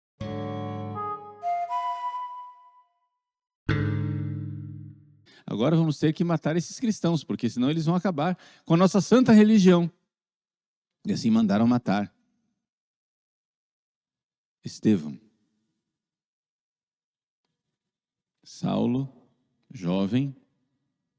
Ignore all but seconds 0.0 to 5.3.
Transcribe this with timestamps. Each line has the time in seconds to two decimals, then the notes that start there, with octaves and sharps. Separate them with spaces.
0.21 G#2 D3 F#3 C#5
0.96 G#4
1.43 F5
1.69 B5
3.69 G#2 D3